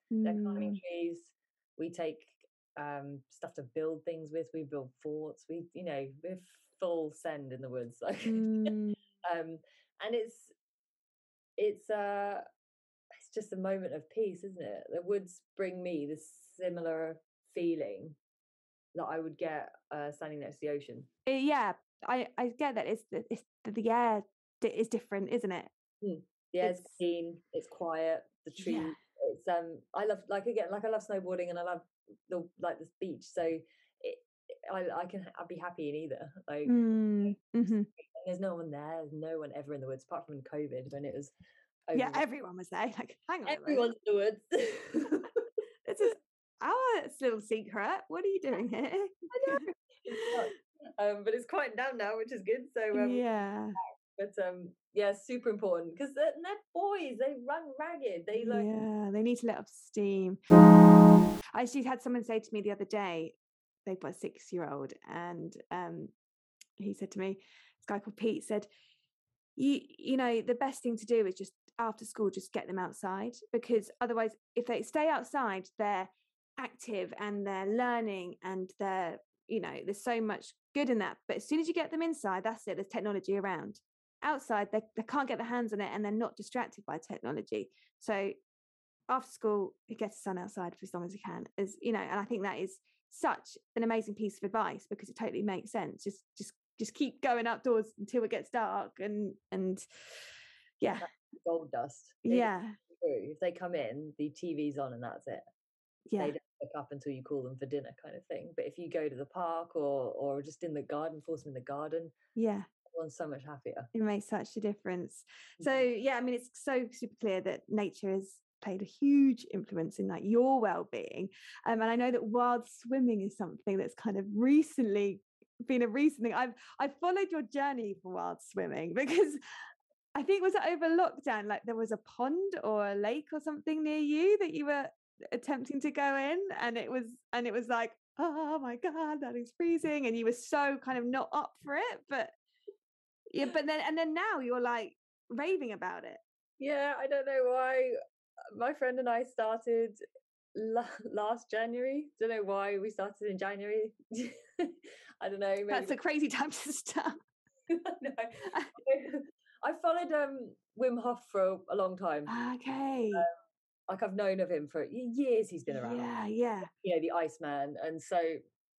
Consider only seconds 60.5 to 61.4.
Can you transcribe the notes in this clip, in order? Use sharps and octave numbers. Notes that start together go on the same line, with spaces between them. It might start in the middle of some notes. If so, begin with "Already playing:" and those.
Already playing: F3 G#3 D#4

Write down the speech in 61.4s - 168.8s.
I actually had someone say to me the other day. They've got a six-year-old, and um, he said to me, "This guy called Pete said, you you know, the best thing to do is just after school, just get them outside because otherwise, if they stay outside, they're active and they're learning and they're you know there's so much good in that. But as soon as you get them inside that's it there's technology around. Outside they, they can't get their hands on it and they're not distracted by technology. So after school he gets sun outside for as long as he can is you know and i think that is such an amazing piece of advice because it totally makes sense. Just just just keep going outdoors until it gets dark and and yeah gold dust. They yeah. If they come in, the TV's on and that's it. yeah They don't look up until you call them for dinner, kind of thing. But if you go to the park or or just in the garden, force them in the garden, yeah everyone's so much happier. it makes such a difference so yeah i mean it's so super clear that nature has played a huge influence in like your well-being um, and i know that wild swimming is something that's kind of recently been a recent thing i've i've followed your journey for wild swimming because i think was it over lockdown like there was a pond or a lake or something near you that you were attempting to go in and it was and it was like oh my god that is freezing and you were so kind of not up for it but yeah but then and then now you're like raving about it Yeah, I don't know why. Uh, my friend and I started last January. Don't know why we started in January. I don't know. Maybe that's a crazy time to start no. I followed um Wim Hof for a, long time. okay Like I've known of him for years. He's been around. yeah yeah You know, the Iceman, and so,